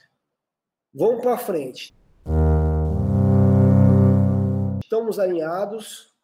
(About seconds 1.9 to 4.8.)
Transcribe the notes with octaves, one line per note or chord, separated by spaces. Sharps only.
D#2
G2 C3